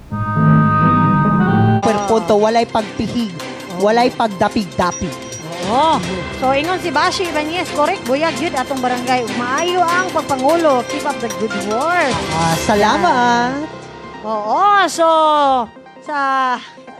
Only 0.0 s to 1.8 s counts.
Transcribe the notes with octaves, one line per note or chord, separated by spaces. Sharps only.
G#2 D#4
D#3 F#3 A3 C4
G#2
E3 G3 B3
D3
F3 G#3
F#4
A2 G4